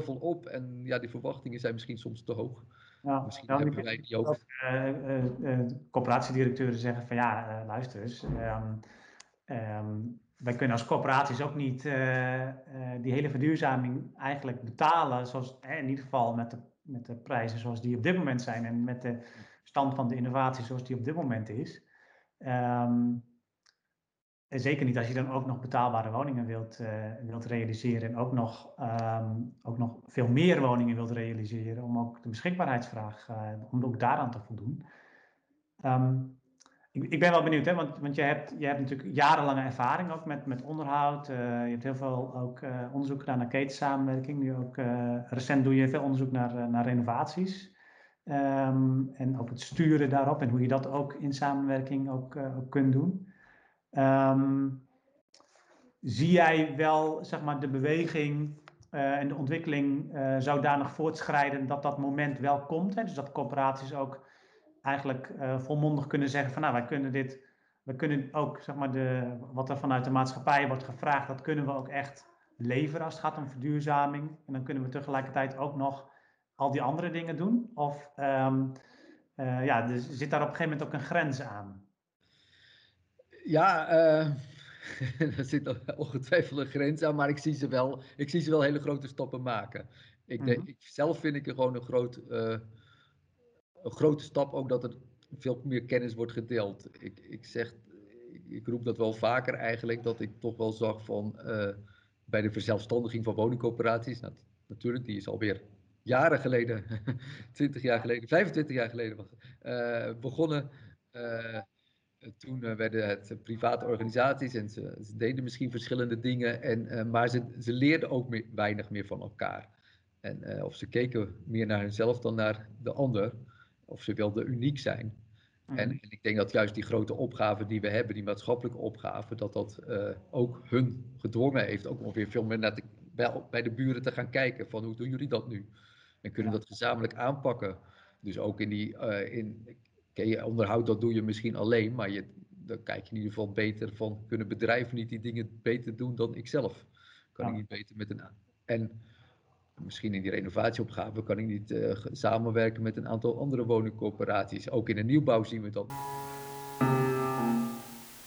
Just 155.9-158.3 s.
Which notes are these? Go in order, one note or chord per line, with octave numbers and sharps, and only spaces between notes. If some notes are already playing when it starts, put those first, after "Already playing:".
Already playing: C#3
C3
A#2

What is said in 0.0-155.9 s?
veel op. En ja, die verwachtingen zijn misschien soms te hoog. Ja, Misschien hebben wij die ook. Uh, coöperatiedirecteuren zeggen van ja, luister eens. Um, um, wij kunnen als corporaties ook niet die hele verduurzaming eigenlijk betalen, zoals in ieder geval met de, met de prijzen zoals die op dit moment zijn en met de stand van de innovatie zoals die op dit moment is. Um, en zeker niet als je dan ook nog betaalbare woningen wilt, uh, wilt realiseren en ook nog, um, ook nog veel meer woningen wilt realiseren, om ook de beschikbaarheidsvraag, uh, om ook daaraan te voldoen. Um, ik, ik, ben wel benieuwd, hè, want, want je, hebt, je hebt natuurlijk jarenlange ervaring ook met, met onderhoud. Uh, je hebt heel veel ook onderzoek gedaan naar ketensamenwerking. Nu ook recent doe je veel onderzoek naar, naar renovaties. Um, en ook het sturen daarop en hoe je dat ook in samenwerking ook, ook kunt doen. Um, zie jij wel zeg maar, de beweging uh, en de ontwikkeling uh, zodanig voortschrijden dat dat moment wel komt? Hè? Dus dat corporaties ook eigenlijk uh, volmondig kunnen zeggen van nou wij kunnen dit, we kunnen ook zeg maar de, wat er vanuit de maatschappij wordt gevraagd, dat kunnen we ook echt leveren als het gaat om verduurzaming. En dan kunnen we tegelijkertijd ook nog al die andere dingen doen? Of um, ja, dus zit daar op een gegeven moment ook een grens aan? Ja, uh, er zit ongetwijfeld een grens aan, maar ik zie ze wel, ik zie ze wel hele grote stappen maken. Ik denk, mhm. ik, zelf vind ik er gewoon een, groot, uh, een grote stap ook dat er veel meer kennis wordt gedeeld. Ik, ik zeg, ik roep dat wel vaker eigenlijk, dat ik toch wel zag van, bij de verzelfstandiging van woningcoöperaties. Nou, natuurlijk, die is alweer jaren geleden, 20 jaar geleden, 25 jaar geleden uh, begonnen. Uh, toen werden het private organisaties en ze, ze, deden misschien verschillende dingen, en, maar ze, ze leerden ook meer, weinig meer van elkaar. En, of ze keken meer naar hunzelf dan naar de ander, of ze wilden uniek zijn. Mhm. En, en, ik denk dat juist die grote opgaven die we hebben, die maatschappelijke opgaven, dat dat ook hun gedwongen heeft, ook nog weer veel meer naar de, bij, bij, de buren te gaan kijken van hoe doen jullie dat nu? En kunnen dat gezamenlijk aanpakken. Dus ook in die, uh, in, je, onderhoud dat doe je misschien alleen, maar je, dan kijk je in ieder geval beter van, kunnen bedrijven niet die dingen beter doen dan ik zelf? Kan ik niet beter met een... En misschien in die renovatieopgave kan ik niet uh, samenwerken met een aantal andere woningcorporaties. Ook in de nieuwbouw zien we dat